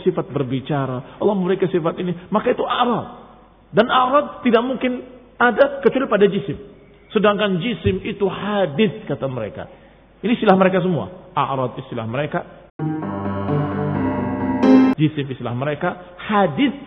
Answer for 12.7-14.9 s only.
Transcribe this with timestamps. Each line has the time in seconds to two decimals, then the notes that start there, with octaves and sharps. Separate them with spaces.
12.79 D#3
13.02 G2
13.25 G2
13.48 D3
13.71 G2
13.94 C2
14.18 B2
14.40 C2
14.63 G#3 C4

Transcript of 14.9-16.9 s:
jisim istilah mereka, hadis